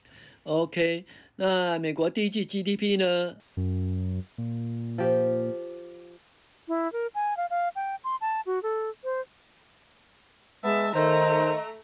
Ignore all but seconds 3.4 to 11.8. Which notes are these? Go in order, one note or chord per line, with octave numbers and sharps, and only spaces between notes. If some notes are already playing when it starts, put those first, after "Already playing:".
F#2
A#2
F3 G4
E4
A#4
G#5
F5
F5
G5
C6
A5
F#4
A4
C5
G#3 B3 E5 A5
D#3 A3 C5 D#5 A#5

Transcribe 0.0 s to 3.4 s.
，OK，那美国第一季 GDP 呢？